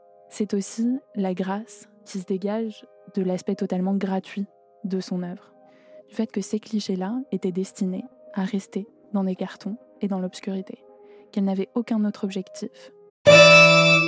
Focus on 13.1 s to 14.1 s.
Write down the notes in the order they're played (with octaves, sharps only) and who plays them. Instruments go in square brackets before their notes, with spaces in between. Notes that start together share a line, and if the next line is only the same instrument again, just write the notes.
[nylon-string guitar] E3 D5 [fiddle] D6 E6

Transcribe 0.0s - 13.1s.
C'est aussi la grâce qui se dégage de l'aspect totalement gratuit de son œuvre. Du fait que ces clichés-là étaient destinés à rester dans des cartons et dans l'obscurité, qu'elle n'avait aucun autre objectif